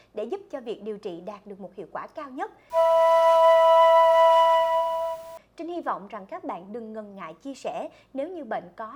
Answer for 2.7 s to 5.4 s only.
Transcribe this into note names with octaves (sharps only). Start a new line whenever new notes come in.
E5 B5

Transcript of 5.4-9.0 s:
Trinh hy vọng rằng các bạn đừng ngần ngại chia sẻ nếu như bệnh có